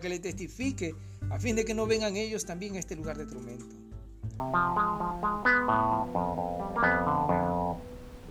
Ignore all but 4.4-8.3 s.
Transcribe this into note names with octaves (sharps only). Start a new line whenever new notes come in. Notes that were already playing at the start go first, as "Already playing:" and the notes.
Already playing: C3
F3
G#3
F3
G#3
G#3 B3
A2
F3
F2
F2
G3
A#3
F2 B3
D3
F2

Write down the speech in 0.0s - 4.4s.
que le testifique, a fin de que no vengan ellos también a este lugar de tormento.